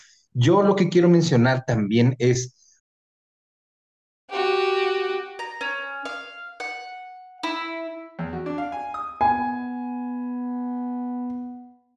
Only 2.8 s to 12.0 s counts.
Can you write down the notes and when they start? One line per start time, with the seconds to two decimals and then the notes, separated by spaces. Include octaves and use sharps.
4.30 F#4 G4
5.39 A#5
5.61 C#4
6.05 F5
6.60 F#5
7.43 E4
8.19 E2
8.33 F#4
8.46 D4
8.58 F5
8.72 G#5
8.94 D#6
9.21 B3 G#5